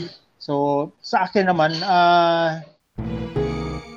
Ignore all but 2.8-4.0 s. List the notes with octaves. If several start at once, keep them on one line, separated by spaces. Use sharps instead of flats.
B1 A2 E3 A#3 B4
C2 C3 D#3 A#3 G#4 D6 C#7